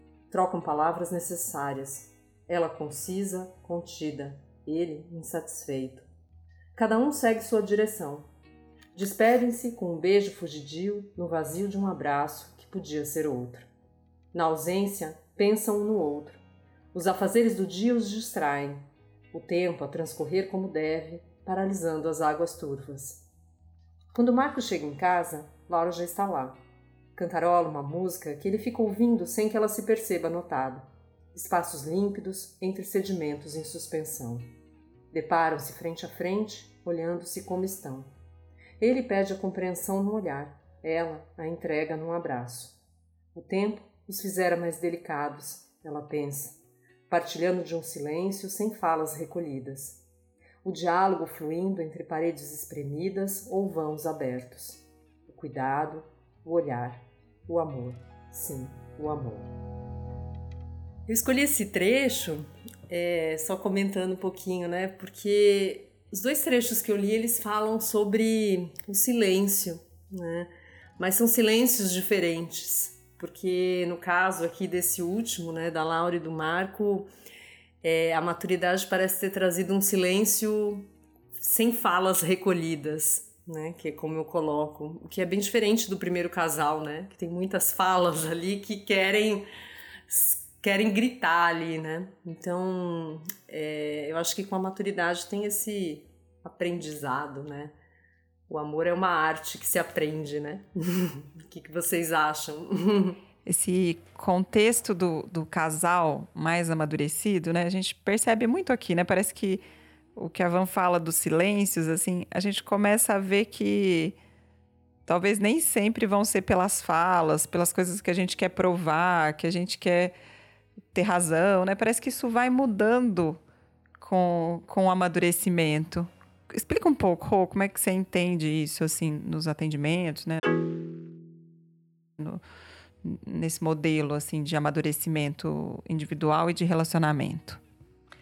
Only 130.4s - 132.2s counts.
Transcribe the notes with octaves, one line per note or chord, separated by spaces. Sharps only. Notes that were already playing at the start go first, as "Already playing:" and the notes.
E3 B3 E4 F#4 G#4 B4